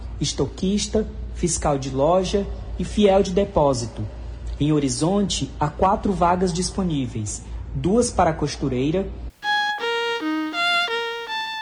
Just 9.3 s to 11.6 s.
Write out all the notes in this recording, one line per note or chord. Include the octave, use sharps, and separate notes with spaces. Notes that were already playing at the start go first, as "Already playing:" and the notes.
G#5
A#4
D#4
F5
A#4
A5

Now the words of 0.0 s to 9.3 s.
estoquista, fiscal de loja e fiel de depósito. Em Horizonte, há quatro vagas disponíveis: duas para costureira,